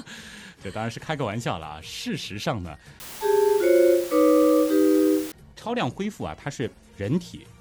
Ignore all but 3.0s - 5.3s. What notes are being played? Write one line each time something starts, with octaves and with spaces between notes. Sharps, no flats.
G4 G#4 A5
F4 F#4 C5 C#5
D#4 B4 C#5 D6
D#4 G4 B4